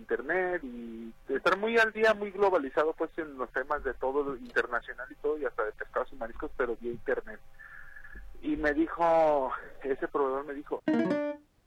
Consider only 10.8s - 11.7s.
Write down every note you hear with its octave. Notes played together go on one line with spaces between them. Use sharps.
D#4
A#3
E4
F#3
D4